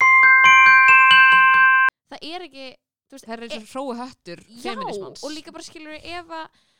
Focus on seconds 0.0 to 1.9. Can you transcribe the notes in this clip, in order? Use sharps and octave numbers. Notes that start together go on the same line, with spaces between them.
C6 C7
G6
C6 D7
G6
C6 E7
G6 F#7
C6 F#7
G6